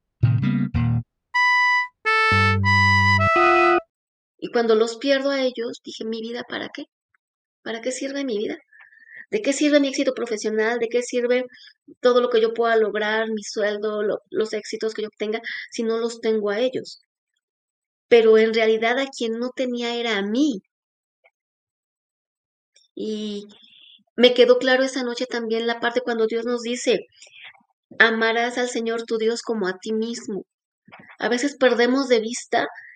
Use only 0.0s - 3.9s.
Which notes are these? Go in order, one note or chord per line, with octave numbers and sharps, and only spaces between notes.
A2 C3 D#3
C#3 G3 A#3 B3
D#1 A#2
B5
A4
G2
B5
E5
F4 F#5 D#6